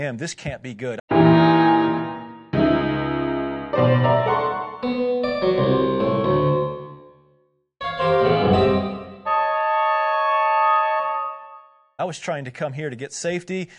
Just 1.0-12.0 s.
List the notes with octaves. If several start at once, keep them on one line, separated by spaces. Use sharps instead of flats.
A#2 E3 D#4 E4 G4 G#5
C#2 D#4 E5
B2 C5 D5
D5 E5 A#5
A4 F#5 C6 C#6
B3
D5
F#3
C2
A2
D2
C#5 F5
G4 A#4 C5 F5
A1 C#3 B3
C2 F#2
C4 G4 D#5 E5 G5
C#5 D#5 A5 C#6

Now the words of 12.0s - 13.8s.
I was trying to come here to get safety.